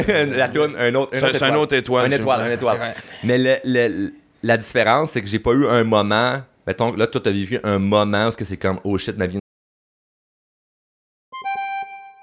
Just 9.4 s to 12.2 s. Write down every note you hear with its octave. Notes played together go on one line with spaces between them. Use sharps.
C6
G5
G5